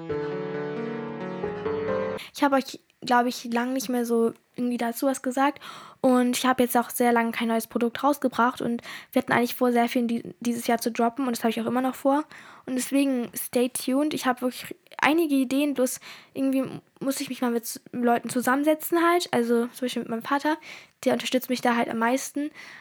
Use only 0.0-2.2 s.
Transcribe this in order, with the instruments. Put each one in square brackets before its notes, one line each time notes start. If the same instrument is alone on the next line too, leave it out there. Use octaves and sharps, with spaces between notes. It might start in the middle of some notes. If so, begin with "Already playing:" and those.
Already playing: [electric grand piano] E3
[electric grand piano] D3 [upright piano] A4
[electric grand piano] F#3
D3
A#3
D3
F#3
[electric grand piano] A1 [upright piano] G#4
[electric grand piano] G2 [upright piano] A4
[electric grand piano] G3 [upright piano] C5